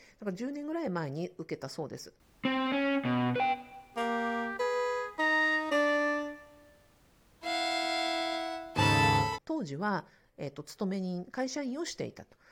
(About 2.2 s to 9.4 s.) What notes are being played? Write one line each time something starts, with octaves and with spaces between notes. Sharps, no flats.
C4
C#4
B2
B4 G5
A#3 G4
G#4 B4
D#4 A#5
D4 D5
E4 F5 F#5
D#2 G#2 C#3 A4 A5 B5